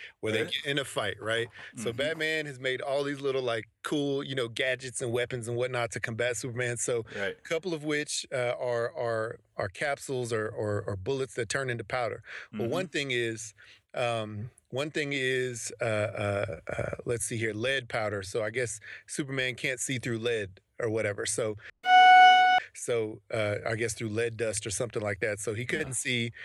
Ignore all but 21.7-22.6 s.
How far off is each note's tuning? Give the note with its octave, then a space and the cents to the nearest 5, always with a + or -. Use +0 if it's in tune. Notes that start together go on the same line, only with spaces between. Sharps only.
F#5 -5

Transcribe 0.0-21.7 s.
where Right. they get in a fight, right? So Batman has made all these little like cool you know gadgets and weapons and whatnot to combat Superman. So Right. a couple of which uh, are are are capsules or, or or bullets that turn into powder. Well, one thing is. Um, one thing is, uh, uh, uh, let's see here, lead powder. So I guess Superman can't see through lead or whatever. So,